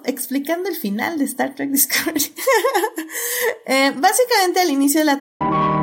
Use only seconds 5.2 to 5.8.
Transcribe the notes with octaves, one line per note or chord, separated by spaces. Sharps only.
D#2 D#3 G3 B5
C#6
B5